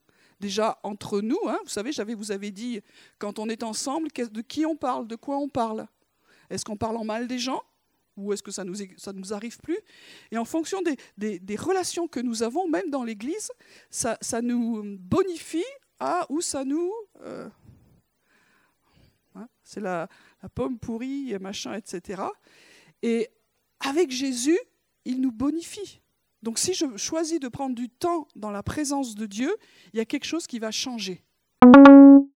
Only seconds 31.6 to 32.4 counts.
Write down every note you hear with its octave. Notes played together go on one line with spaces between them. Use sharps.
B3
C#4
C#4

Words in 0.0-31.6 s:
Déjà entre nous, hein, vous savez, j'avais, vous avez dit quand on est ensemble, de qui on parle, de quoi on parle? Est-ce qu'on parle en mal des gens? Ou est-ce que ça nous, ça nous arrive plus? Et en fonction des, des, relations que nous avons, même dans l'Église, ça, ça, nous bonifie à, ou ça nous... Euh, hein, c'est la, pomme pourrie, machin, etc. Et avec Jésus, il nous bonifie. Donc si je choisis de prendre du temps dans la présence de Dieu, il y a quelque chose qui va changer.